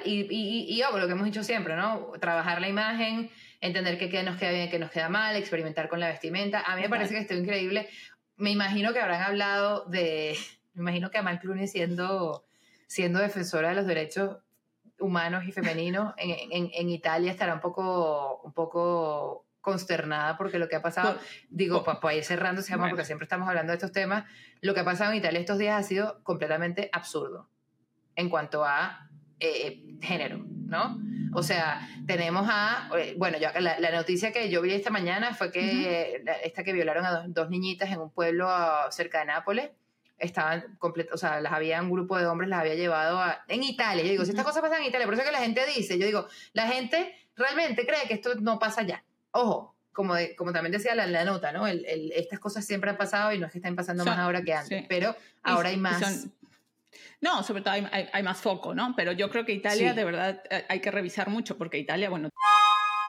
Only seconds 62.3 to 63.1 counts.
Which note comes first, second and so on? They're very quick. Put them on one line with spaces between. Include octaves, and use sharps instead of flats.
C6 G#5 D#6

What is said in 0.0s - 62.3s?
Y, y, y, lo que hemos dicho siempre, ¿no? Trabajar la imagen, entender qué nos queda bien, qué nos queda mal, experimentar con la vestimenta. A mí me parece que esto increíble. Me imagino que habrán hablado de, me imagino que Amal Clooney siendo, siendo defensora de los derechos humanos y femeninos en, en, en Italia estará un poco, un poco consternada porque lo que ha pasado, digo, pues, pues ir cerrando, se llama, porque siempre estamos hablando de estos temas, lo que ha pasado en Italia estos días ha sido completamente absurdo en cuanto a eh, género, ¿no? O sea, tenemos a, eh, bueno, yo, la, noticia que yo vi esta mañana fue que esta que violaron a dos, niñitas en un pueblo cerca de Nápoles, estaban completos, o sea, las había un grupo de hombres, las había llevado a, en Italia. Yo digo, si estas cosas pasan en Italia, por eso que la gente dice, yo digo, la gente realmente cree que esto no pasa ya. Ojo, como, como también decía la, la nota, ¿no? El, estas cosas siempre han pasado y no es que estén pasando más ahora que antes, pero ahora hay más. No, sobre todo hay, más foco, ¿no? Pero yo creo que Italia de verdad eh, hay que revisar mucho porque Italia, bueno,